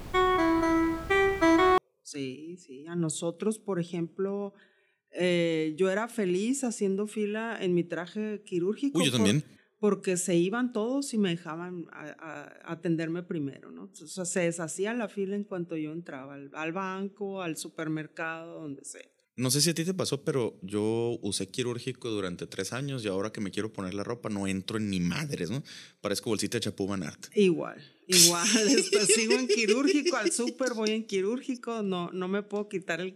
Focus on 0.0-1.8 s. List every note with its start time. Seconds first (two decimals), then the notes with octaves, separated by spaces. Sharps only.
0.14 F#4
0.38 E4
0.62 E4
1.10 G4
1.42 E4
1.58 F#4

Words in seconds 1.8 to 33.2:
Sí, sí, a nosotros, por ejemplo, eh, yo era feliz haciendo fila en mi traje quirúrgico. Uy, yo también porque se iban todos y me dejaban atenderme primero, ¿no? O sea, se deshacía la fila en cuanto yo entraba al, banco, al supermercado, donde sea. No sé si a ti te pasó, pero yo usé quirúrgico durante tres años y ahora que me quiero poner la ropa no entro en ni madres, ¿no? Parezco bolsita de chapú art. Igual, igual. Después sigo en quirúrgico, al súper voy en quirúrgico, no, no me puedo quitar el